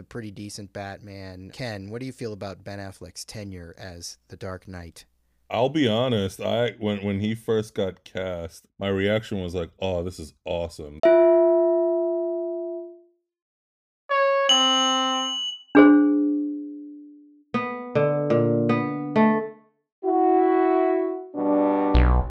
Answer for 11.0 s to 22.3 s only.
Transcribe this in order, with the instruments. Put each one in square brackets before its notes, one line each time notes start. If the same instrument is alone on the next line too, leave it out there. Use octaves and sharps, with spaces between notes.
[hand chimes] F4 E5
[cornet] C#5
[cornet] C4 [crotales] F#7
[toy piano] D4 G#4 C5
[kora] B3
D3
A#2
B3
A3
[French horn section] E4 F#4
B2 G3 D4
[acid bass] B1